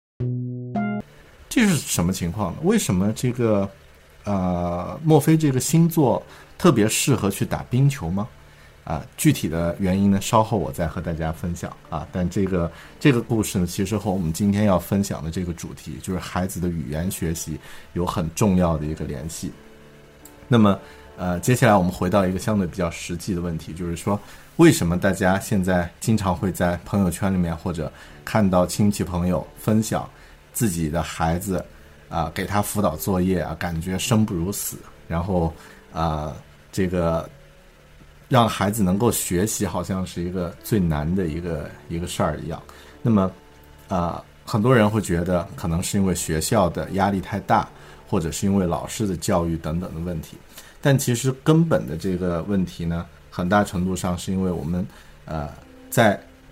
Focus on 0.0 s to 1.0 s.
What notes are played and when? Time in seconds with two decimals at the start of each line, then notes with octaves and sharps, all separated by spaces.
0.20 B2
0.75 G#3 F5